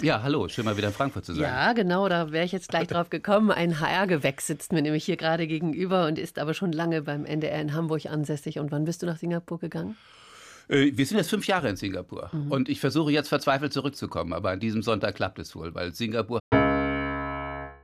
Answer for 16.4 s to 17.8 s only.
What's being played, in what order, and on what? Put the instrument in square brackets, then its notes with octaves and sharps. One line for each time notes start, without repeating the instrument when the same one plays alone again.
[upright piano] C#2